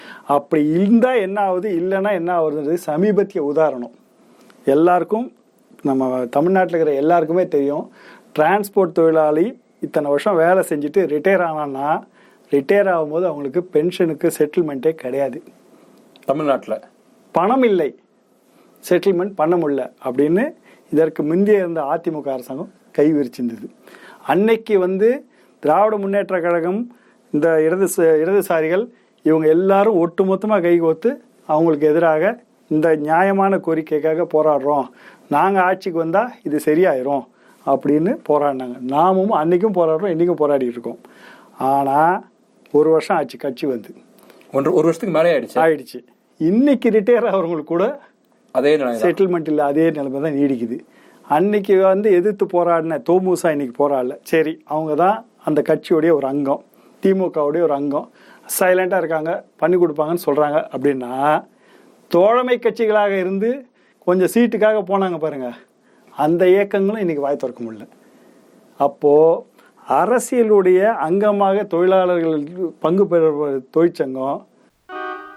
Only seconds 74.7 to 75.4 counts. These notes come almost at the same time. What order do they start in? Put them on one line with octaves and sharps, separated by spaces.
F#4 D#4 G4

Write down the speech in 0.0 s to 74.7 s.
அப்படி இருந்தால் என்ன ஆகுது இல்லைன்னா என்ன ஆகுதுன்றது சமீபத்திய உதாரணம். எல்லாருக்கும் நம்ம தமிழ்நாட்டில் இருக்கிற எல்லாருக்குமே தெரியும். டிரான்ஸ்போர்ட் தொழிலாளி இத்தனை வருஷம் வேலை செஞ்சுட்டு ரிட்டையர் ஆனான்னா ரிட்டையர் ஆகும்போது அவங்களுக்கு பென்ஷனுக்கு செட்டில்மெண்ட்டே கிடையாது. தமிழ்நாட்டுல? பணம் இல்லை. செட்டில்மெண்ட் பண்ண முடியல அப்படின்னு இதற்கு முந்தைய இருந்த அதிமுக அரசாங்கம் கை விரிச்சிருந்தது அன்னைக்கு வந்து திராவிட முன்னேற்ற கழகம் இந்த இடது இடதுசாரிகள் இவங்க எல்லாரும் ஒட்டுமொத்தமாக கைகோத்து அவங்களுக்கு எதிராக இந்த நியாயமான கோரிக்கைக்காக போராடுறோம். நாங்கள் ஆட்சிக்கு வந்தால் இது சரியாயிரும் அப்படின்னு போராடினாங்க. நாமும் அன்னைக்கும் போராடுறோம் இன்றைக்கும் போராடிட்டு இருக்கோம். ஆனால் ஒரு வருஷம் ஆச்சு கட்சி வந்து. ஒன்று ஒரு வருஷத்துக்கு மேலே ஆயிடுச்சு. ஆயிடுச்சு. இன்னைக்கு ரிட்டையர் ஆகிறவங்களுக்கு கூட அதே செட்டில்மெண்ட் இல்லை அதே நிலைமை தான் நீடிக்குது. அன்னைக்கு வந்து எதிர்த்து போராடின தோமுசா இன்னைக்கு போராடல. சரி அவங்க தான் அந்த கட்சியுடைய ஒரு அங்கம் திமுகவுடைய ஒரு அங்கம். சைலண்டாக இருக்காங்க பண்ணி கொடுப்பாங்கன்னு சொல்கிறாங்க அப்படின்னா தோழமை கட்சிகளாக இருந்து கொஞ்சம் சீட்டுக்காக போனாங்க பாருங்க. அந்த இயக்கங்களும் இன்னைக்கு வாய் திறக்க முடியல. அப்போது அரசியலுடைய அங்கமாக தொழிலாளர்கள் பங்கு பெறுற தொழிற்சங்கம்